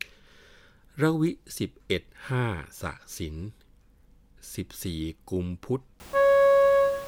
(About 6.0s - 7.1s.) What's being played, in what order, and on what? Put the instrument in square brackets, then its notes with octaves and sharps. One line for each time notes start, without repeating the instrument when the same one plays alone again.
[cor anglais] C#5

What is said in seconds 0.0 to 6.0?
ระวิ 11 5สะสิน 14 กุมพุทธ